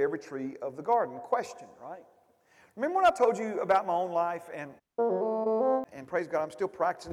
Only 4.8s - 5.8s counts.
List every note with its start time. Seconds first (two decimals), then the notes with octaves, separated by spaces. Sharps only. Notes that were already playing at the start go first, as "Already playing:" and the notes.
4.98 A#3
5.10 F#3
5.22 A3
5.46 A3
5.60 C4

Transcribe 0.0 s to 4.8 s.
every tree of the garden? Question, right? Remember when I told you about my own life, and,